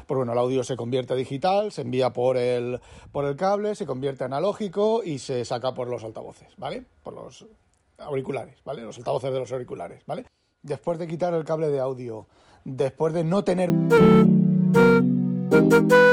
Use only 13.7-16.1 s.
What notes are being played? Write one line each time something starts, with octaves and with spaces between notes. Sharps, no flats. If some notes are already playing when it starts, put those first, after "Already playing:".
Already playing: E3 G3 C4 E4
A#4
D#3 F#3 A3 A4
C#3 F#3 B3 A#4
E3 G#3 C4 D#4 G4 A#4
A#4
B4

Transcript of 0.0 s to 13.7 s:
pues bueno, el audio se convierte a digital, se envía por el, por el cable, se convierte a analógico y se saca por los altavoces, ¿vale? Por los auriculares, ¿vale? Los altavoces de los auriculares, ¿vale? Después de quitar el cable de audio, después de no tener